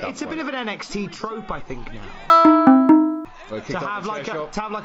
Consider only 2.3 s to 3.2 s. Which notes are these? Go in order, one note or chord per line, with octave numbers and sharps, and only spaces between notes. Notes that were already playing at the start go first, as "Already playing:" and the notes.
Already playing: E4
D#4
C4
D#4